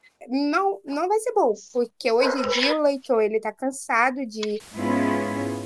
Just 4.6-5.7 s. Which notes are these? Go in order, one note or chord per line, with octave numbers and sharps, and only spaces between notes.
G#2 B3 C#4 E4 F4 G#4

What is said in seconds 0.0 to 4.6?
não, não vai ser bom, porque hoje em dia o leitor ele tá cansado de,